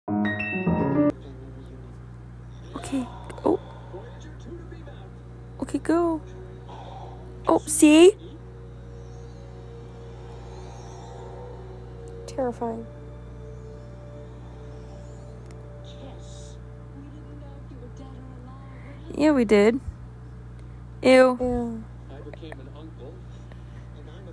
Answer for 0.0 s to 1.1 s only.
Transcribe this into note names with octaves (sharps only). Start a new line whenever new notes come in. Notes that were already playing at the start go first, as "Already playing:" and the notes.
G#2
A#6
E7
F#3
F1
C#3
D4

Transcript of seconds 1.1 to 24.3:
a family reunion. Okay. Oh, Voyager 2 to beam out. okay, go. Oh, see? terrifying. Yes. We didn't know if you were dead or alive. Yeah, we did. Ew. Yeah. I became an uncle. And I'm a